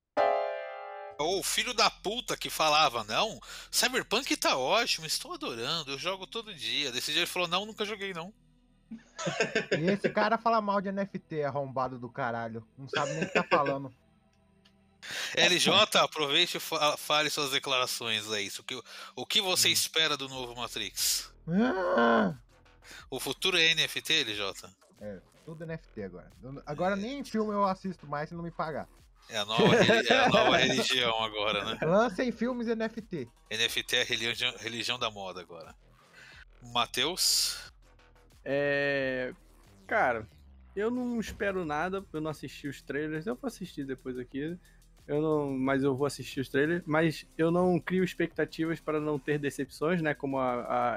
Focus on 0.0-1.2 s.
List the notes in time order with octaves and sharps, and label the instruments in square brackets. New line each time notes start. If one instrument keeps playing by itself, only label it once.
[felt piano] G#4 C5 D5 E5 F5 G5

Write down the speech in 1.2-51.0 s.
ou o filho da puta que falava, não, Cyberpunk tá ótimo, estou adorando, eu jogo todo dia. Desse dia ele falou, não, nunca joguei não. E esse cara fala mal de NFT, arrombado do caralho. Não sabe nem o que tá falando. LJ, aproveite e fa- fale suas declarações aí. O que, o que você espera do novo Matrix? Ah, O futuro é NFT, LJ? É, tudo NFT agora. Agora nem filme eu assisto mais se não me pagar. É a nova, é a nova religião agora, né? Lancem filmes NFT. NFT é a religião, religião da moda agora. Matheus? É. Cara, eu não espero nada, eu não assisti os trailers, eu vou assistir depois aqui. Eu não, mas eu vou assistir os trailers, mas eu não crio expectativas para não ter decepções, né? Como a,